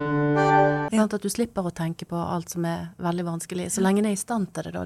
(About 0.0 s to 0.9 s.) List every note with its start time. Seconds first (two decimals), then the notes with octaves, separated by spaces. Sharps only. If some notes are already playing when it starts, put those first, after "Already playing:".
Already playing: D3
0.35 D4 G4 D5 G5